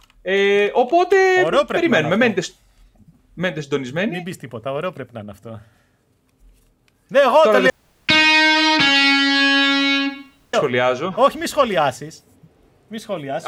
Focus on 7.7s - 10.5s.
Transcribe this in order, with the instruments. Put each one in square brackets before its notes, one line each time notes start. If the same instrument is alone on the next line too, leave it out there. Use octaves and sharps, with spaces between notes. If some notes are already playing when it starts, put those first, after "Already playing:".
[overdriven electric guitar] D#4
C#4